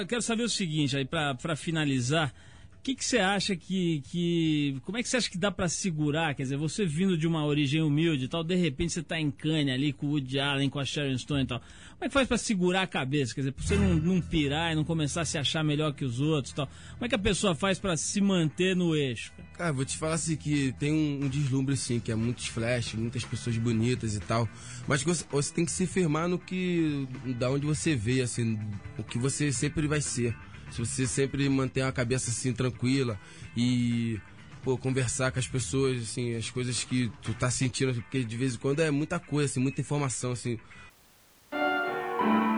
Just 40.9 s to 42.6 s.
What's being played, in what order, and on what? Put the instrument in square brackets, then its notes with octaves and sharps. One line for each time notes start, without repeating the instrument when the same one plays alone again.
[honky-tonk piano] D4 F#4 [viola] F5
[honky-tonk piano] D#2 [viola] F#4
[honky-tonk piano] G2 B5 [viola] A3 E4